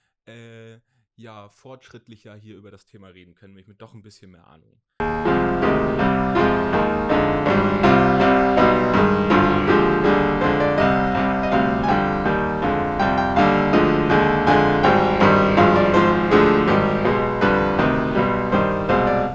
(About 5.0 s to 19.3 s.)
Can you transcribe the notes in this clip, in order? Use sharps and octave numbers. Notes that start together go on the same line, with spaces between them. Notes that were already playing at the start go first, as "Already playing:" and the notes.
Already playing: D#2 G#4
C2 C3 F3 G#3
D2 C3 D#3 G#3 G4
C2 C3 G3
F2 C3 F3 G#3 F4
D#2 D#3 G#3
F2 D3 G#3 D#4
G#1 G#2 G3 D4
C2 C3 G3 F4
C2 C3 G3
B1 B2 G3 D#4
G2 D#3 G#3
G#1 G2 D3 F4
D#2 D3 F3 G#3 G4
D#2 D3 G3 G#4
F2 D3 G#3 C5
D5
C2 C3 G3 D#5
C2 C3 G3
D#5
D2 C3 G3 F5
G#5
F2 D3 G3 G5
D#2 D#3 G3
F2 D3 G#3
F2 C3 G3 G5
G5
D#2 D3 G3 F5
D2 D3 F3 G#3 D#5
D#2 D3 G#3
F2 D3 G#3 G#5
G#1 G#2 G3 G5
G#1 G2 D#3 G3
G#1 G2 F3 G#3 F5
D5
G#1 G#2 F3 C5
D2 D3 F3 G#3 G#4
G#1 G#2 D#3 G3 G4
B1 B2 G#3
F2 D3 G3 B4
D2 C3 D#3
B1 B2 G3
G2 D#3 G3 C5
C2 B2 G#3 C5
D5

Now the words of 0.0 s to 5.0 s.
äh, ja, fortschrittlicher hier über das Thema reden können, mit doch ein bisschen mehr Ahnung.